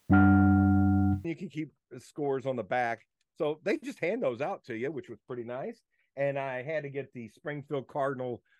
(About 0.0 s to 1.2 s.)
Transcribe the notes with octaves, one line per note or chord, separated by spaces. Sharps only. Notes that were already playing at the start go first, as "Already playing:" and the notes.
F#2 G3 D4 F#5 F6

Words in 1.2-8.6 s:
you can keep scores on the back. So they just hand those out to you which was pretty nice. And i had to get the springfield cardinal